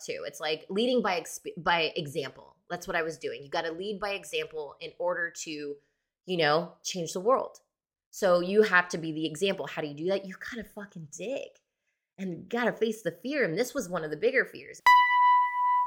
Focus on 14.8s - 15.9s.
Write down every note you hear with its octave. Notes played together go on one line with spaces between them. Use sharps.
B5